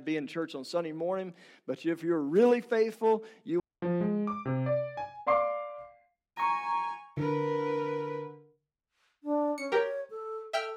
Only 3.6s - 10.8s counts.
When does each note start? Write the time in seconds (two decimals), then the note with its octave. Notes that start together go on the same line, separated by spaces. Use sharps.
3.82 F3
4.01 G#3
4.27 D6
4.45 C3
4.66 D5
4.97 G#5
5.27 D5 F5 C6 D6 C7
6.37 G#5 A#5 C#6
7.17 D3 A#4 B4
9.24 D4
9.58 C#4 C#7
9.72 G4 A#4 C#5
10.10 A4
10.53 A4 E5 G5 F6